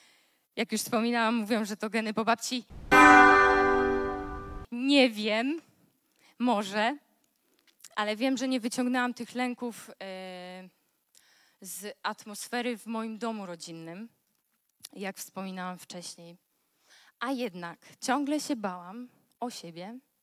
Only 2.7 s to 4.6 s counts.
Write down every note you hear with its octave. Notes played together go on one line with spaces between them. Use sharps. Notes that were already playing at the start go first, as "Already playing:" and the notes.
B3 D4 G4